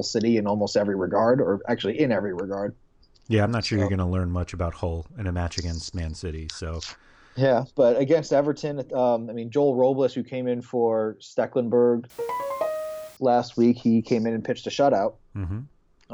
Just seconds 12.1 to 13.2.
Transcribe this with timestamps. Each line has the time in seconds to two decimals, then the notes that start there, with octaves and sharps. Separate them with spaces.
12.18 A#4
12.29 B5
12.40 C#5
12.50 C6
12.61 D#5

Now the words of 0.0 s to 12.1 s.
City in almost every regard, or actually in every regard. Yeah, I'm not sure so, you're going to learn much about Hull in a match against Man City. So. Yeah, but against Everton, um, I mean Joel Robles, who came in for Stekelenburg